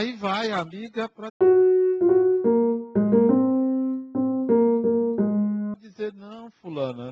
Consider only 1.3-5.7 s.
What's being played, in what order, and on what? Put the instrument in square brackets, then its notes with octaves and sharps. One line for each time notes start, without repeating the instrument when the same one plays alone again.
[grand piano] F#4
F4
F#4
A#3
G#3
A#3
C4
C4
A#3
A#3
G#3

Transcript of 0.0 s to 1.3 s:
aí vai, amiga, para